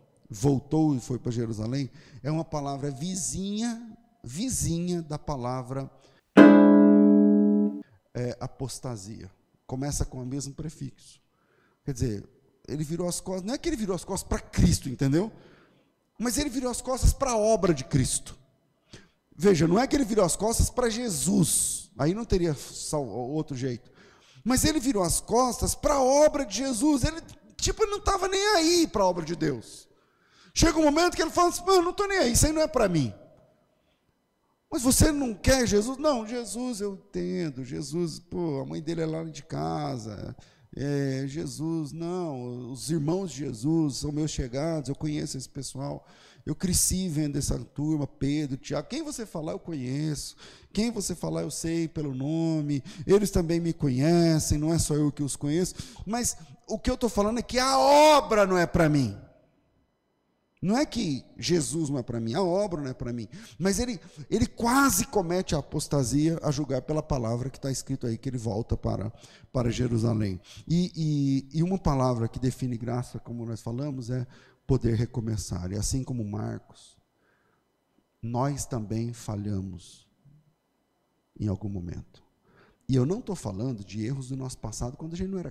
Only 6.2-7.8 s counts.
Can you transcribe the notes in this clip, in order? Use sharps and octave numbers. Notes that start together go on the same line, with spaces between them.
G#3 D4 E4 C5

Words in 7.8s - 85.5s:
é, apostasia. Começa com o mesmo prefixo. Quer dizer, ele virou as costas, não é que ele virou as costas para Cristo, entendeu? Mas ele virou as costas para a obra de Cristo. Veja, não é que ele virou as costas para Jesus, aí não teria outro jeito. Mas ele virou as costas para a obra de Jesus. Ele, tipo, não estava nem aí para a obra de Deus. Chega um momento que ele fala assim: não estou nem aí, isso aí não é para mim. Mas você não quer Jesus? Não, Jesus eu entendo. Jesus, pô, a mãe dele é lá de casa. É, Jesus, não, os irmãos de Jesus são meus chegados, eu conheço esse pessoal. Eu cresci vendo essa turma, Pedro, Tiago. Quem você falar, eu conheço. Quem você falar, eu sei pelo nome. Eles também me conhecem, não é só eu que os conheço. Mas o que eu estou falando é que a obra não é para mim. Não é que Jesus não é para mim, a obra não é para mim. Mas ele, ele quase comete a apostasia a julgar pela palavra que está escrito aí, que ele volta para, para Jerusalém. E, e, e uma palavra que define graça, como nós falamos, é poder recomeçar. E assim como Marcos, nós também falhamos em algum momento. E eu não estou falando de erros do nosso passado quando a gente não era